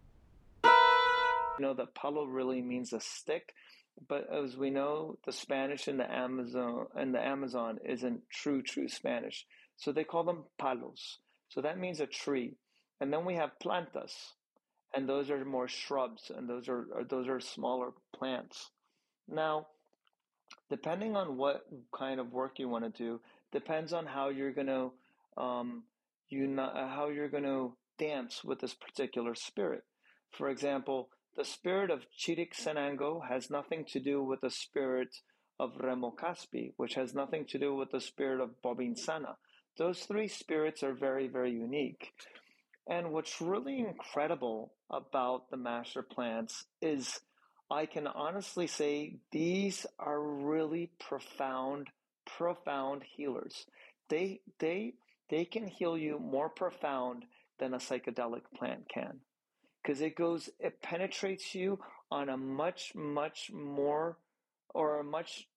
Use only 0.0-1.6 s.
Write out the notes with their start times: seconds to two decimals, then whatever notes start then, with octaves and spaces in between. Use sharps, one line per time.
0.64 A#4 B4 E5